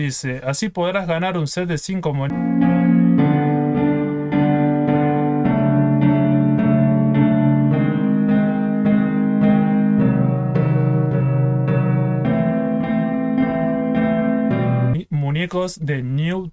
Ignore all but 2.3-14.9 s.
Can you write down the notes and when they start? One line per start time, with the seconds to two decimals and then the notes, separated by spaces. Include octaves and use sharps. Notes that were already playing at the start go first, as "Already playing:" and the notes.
Already playing: F3 A#3 C#4
2.61 F3 A#3 C#4
3.18 D3 G3 B3 D4
3.75 D3 G3 B3 D4
4.32 D3 G3 B3 D4
4.87 D3 G3 B3 D4
5.45 C#3 F#3 A3 D4
6.01 C#3 F#3 A3 D4
6.58 C#3 F#3 A3 D4
7.14 C#3 F#3 A3 D4
7.71 D#3 G#3 C4
8.28 D#3 G#3 C4
8.85 D#3 G#3 C4
9.41 D#3 G#3 C4
9.98 C3 D#3 F#3
10.55 C3 D#3 F#3
11.11 C3 D#3 F#3
11.68 C3 D#3 F#3
12.25 E3 A3 C4
12.80 E3 A3 C4
13.38 E3 A3 C4
13.95 E3 A3 C4
14.51 B2 G3 C4